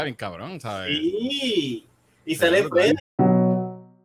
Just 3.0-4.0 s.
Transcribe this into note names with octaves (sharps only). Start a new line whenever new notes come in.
B2 F#3